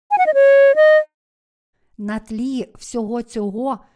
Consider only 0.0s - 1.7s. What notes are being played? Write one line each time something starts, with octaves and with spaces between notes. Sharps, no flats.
G#5
F#5
D#5
C#5
D#5